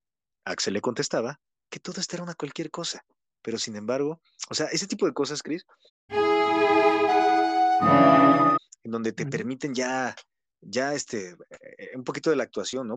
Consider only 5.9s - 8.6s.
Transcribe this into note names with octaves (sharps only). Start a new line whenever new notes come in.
E4 G#4
F#5
C#3 E3 D4 D#6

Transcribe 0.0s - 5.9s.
Axel le contestaba que todo esto era una cualquier cosa, pero sin embargo, o sea, ese tipo de cosas, Chris,